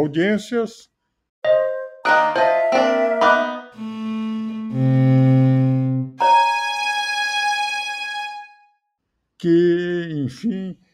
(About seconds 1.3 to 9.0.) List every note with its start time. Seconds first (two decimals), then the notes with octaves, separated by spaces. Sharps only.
1.45 C5 D#5
2.05 D#3 A#3 D4 A#5 D#6 F#6 D7
2.36 F4 C5 D#5 E5 A5
2.72 A#3 C4 D4
3.21 B3 D#4 B5 D6 F#6
3.76 A3
4.72 C3
6.21 C#5 G#5 A#5